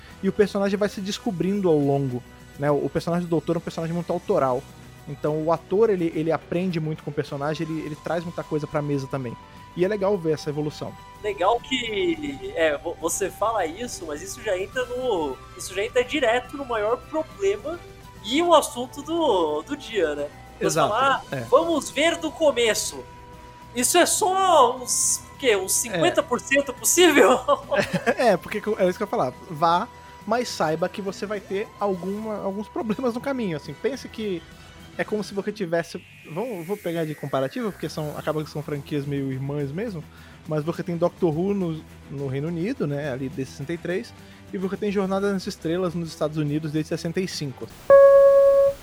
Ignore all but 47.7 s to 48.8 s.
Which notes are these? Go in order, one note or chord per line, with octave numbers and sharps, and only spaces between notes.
C#5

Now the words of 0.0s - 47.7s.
e o personagem vai se descobrindo ao longo. Né? O personagem do doutor é um personagem muito autoral. Então o ator ele, ele aprende muito com o personagem, ele, ele traz muita coisa pra mesa também. E é legal ver essa evolução. Legal que é, você fala isso, mas isso já entra no. Isso já entra direto no maior problema e o assunto do, do dia, né? Você Exato. Fala, ah, é. Vamos ver do começo. Isso é só uns. quê? Uns 50% é. possível? é, porque é isso que eu ia falar. Vá, mas saiba que você vai ter alguma, alguns problemas no caminho. Assim, pense que é como se você tivesse. Vou pegar de comparativo, porque são, acaba que são franquias meio irmãs mesmo. Mas você tem Doctor Who no, no Reino Unido, né? Ali desde 63. E você tem Jornada nas Estrelas nos Estados Unidos desde 65.